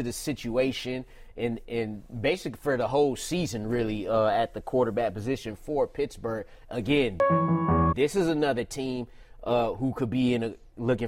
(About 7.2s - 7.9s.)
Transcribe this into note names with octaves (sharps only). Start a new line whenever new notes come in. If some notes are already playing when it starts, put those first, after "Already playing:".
Already playing: C#5
E3
E3
E2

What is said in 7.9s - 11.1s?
this is another team uh, who could be in a, looking